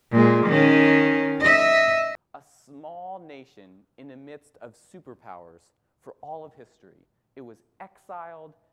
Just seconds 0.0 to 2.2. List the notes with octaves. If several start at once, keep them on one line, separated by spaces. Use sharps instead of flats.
A#2 G#3
D#3 C#4
D#5 E5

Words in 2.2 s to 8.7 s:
a small nation in the midst of superpowers for all of history. It was exiled,